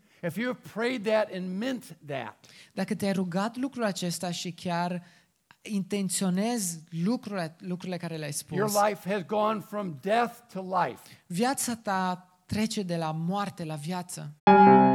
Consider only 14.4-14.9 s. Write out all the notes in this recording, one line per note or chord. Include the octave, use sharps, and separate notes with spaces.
G3 G#5
C3